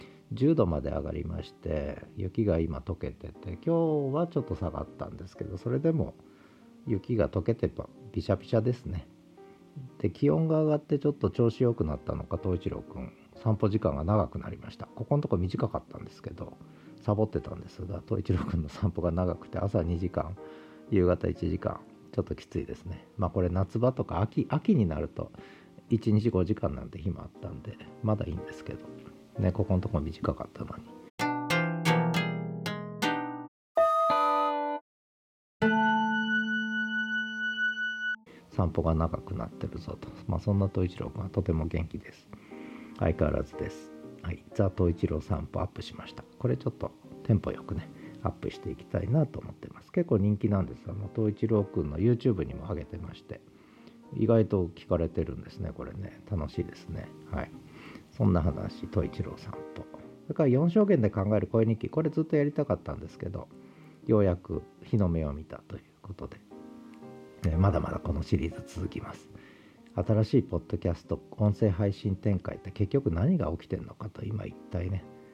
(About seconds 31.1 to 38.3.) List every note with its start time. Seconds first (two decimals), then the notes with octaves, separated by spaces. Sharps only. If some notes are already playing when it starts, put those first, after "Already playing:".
31.19 B2 D4
31.50 E3 F4 G4 C5 G5
31.85 B2 E3 F3 A#3 G4 C#5
32.14 G3 G#4
32.66 G#3
33.02 B3 D4 D#4 G4
33.77 E5 D#6
34.10 D4 B4
35.62 A3 F#6